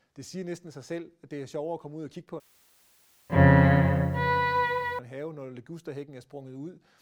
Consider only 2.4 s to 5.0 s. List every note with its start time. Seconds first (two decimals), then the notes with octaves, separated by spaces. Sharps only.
3.31 F2 C#3
4.18 B4